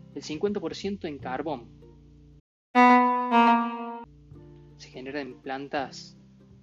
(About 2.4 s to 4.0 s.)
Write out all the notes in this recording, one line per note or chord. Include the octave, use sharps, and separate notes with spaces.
B3
A#3